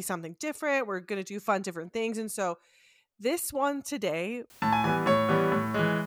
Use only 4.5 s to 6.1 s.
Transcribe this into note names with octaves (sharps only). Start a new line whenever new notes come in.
A2 A5
G#5
E3 G3 B3 G#5
A2 C#5
E3 G3 B3
A2
E3 G#3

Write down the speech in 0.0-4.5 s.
something different. We're going to do fun different things and so this one today